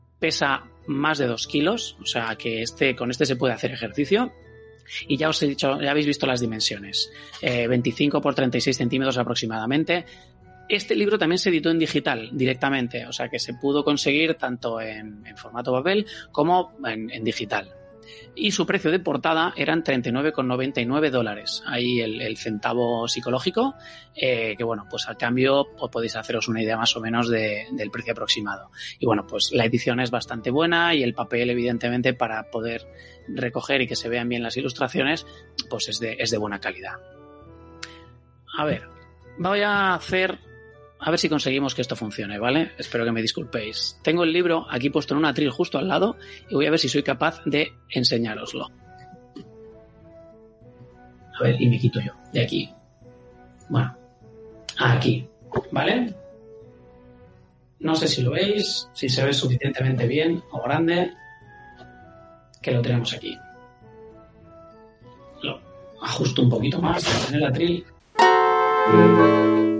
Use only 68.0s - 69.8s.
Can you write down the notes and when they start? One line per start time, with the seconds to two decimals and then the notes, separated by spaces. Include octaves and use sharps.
68.19 F#4 A4 C5 A#5
68.87 A2 F3 E4 G#4
69.19 E4 D5 C#6 G6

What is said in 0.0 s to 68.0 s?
pesa más de 2 kilos, o sea que este, con este se puede hacer ejercicio. Y ya os he dicho, ya habéis visto las dimensiones. Eh, 25 por 36 centímetros aproximadamente. Este libro también se editó en digital directamente, o sea que se pudo conseguir tanto en, formato papel como en digital y su precio de portada eran 39,99 dólares. Ahí el, centavo psicológico, eh, que bueno, pues al cambio pues podéis haceros una idea más o menos de, del precio aproximado. Y bueno, pues la edición es bastante buena y el papel, evidentemente, para poder recoger y que se vean bien las ilustraciones, pues es de, es de buena calidad. A ver, voy a hacer a ver si conseguimos que esto funcione, ¿vale? Espero que me disculpéis. Tengo el libro aquí puesto en un atril justo al lado y voy a ver si soy capaz de enseñároslo. A ver, y me quito yo de aquí. Bueno, aquí, ¿vale? No sé si lo veis, si se ve suficientemente bien o grande, que lo tenemos aquí. Lo ajusto un poquito más en el atril